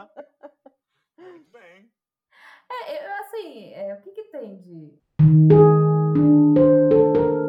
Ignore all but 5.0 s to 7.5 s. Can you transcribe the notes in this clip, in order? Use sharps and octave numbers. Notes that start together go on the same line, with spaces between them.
D#3
G#4
D4
C5
A4
A#4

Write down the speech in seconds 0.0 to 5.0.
Muito bem. É, eu, assim, é, o que que tem de...